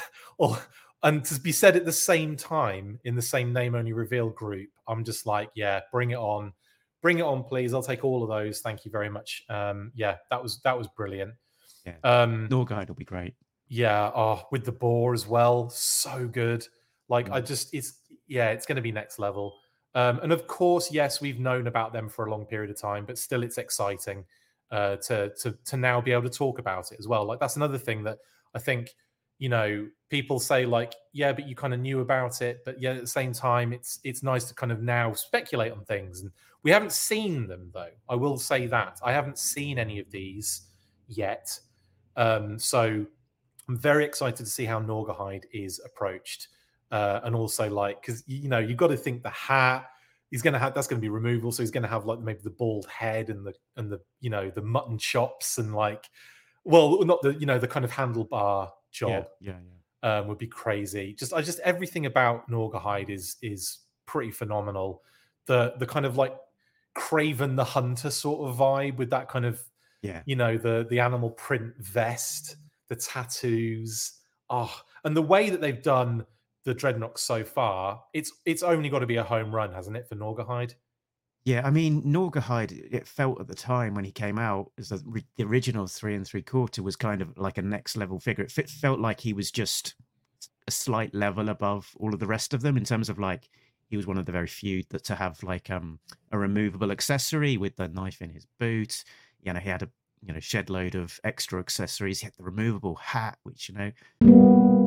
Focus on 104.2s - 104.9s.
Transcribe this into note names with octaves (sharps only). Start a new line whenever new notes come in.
G3 A#3 B3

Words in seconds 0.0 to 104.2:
or and to be said at the same time in the same name only reveal group, I'm just like, yeah, bring it on. Bring it on, please. I'll take all of those. Thank you very much. Um, yeah, that was that was brilliant. Yeah. Um, Gnawgahyde will be great. yeah, oh, with the boar as well, so good. Like I Mm. just, it's yeah, it's going to be next level. Um, and of course, yes, we've known about them for a long period of time, but still, it's exciting uh, to to to now be able to talk about it as well. Like that's another thing that I think you know people say like, yeah, but you kind of knew about it, but yeah, at the same time, it's it's nice to kind of now speculate on things. And we haven't seen them though. I will say that I haven't seen any of these yet. Um, so I'm very excited to see how Gnawgahyde is approached, uh, and also like because you know you've got to think the hat he's going to have that's going to be removal, so he's going to have like maybe the bald head and the and the you know the mutton chops and like well not the you know the kind of handlebar job. Yeah, yeah, yeah. um, would be crazy. Just I just everything about Gnawgahyde is is pretty phenomenal. The the kind of like Kraven the Hunter sort of vibe with that kind of Yeah. you know the the animal print vest, the tattoos, oh, and the way that they've done the Dreadnoks so far, it's it's only got to be a home run, hasn't it, for Gnawgahyde? Yeah, I mean, Gnawgahyde, it felt at the time when he came out as the, the original three and three quarter was kind of like a next level figure. It felt like he was just a slight level above all of the rest of them in terms of like he was one of the very few that to have like um a removable accessory with the knife in his boot. You know, he had a you know shed load of extra accessories. He had the removable hat, which you know